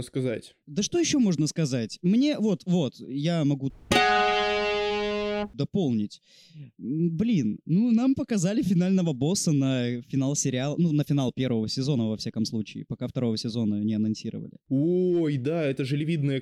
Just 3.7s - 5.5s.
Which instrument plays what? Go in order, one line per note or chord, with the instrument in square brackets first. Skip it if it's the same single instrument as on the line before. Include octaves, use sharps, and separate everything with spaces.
[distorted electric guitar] G#3 [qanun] D#5 F#5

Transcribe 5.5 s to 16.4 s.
дополнить. Блин, ну нам показали финального босса на финал сериала, ну на финал первого сезона во всяком случае, пока второго сезона не анонсировали. Ой, да, это же львиная